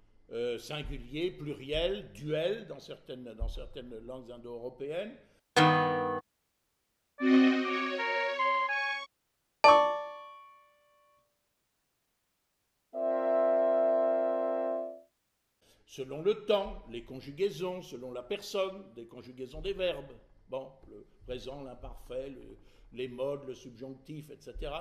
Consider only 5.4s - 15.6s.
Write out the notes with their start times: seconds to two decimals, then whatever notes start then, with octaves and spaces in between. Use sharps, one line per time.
5.56 G2 D#3 B3
7.19 C4 F#4 D5 D#5
7.64 C#5 D6
7.99 A#4
8.39 C6
8.69 G#5 C#6
9.64 D5 A5 C#6
12.95 C4 F4 A#4 D5 E5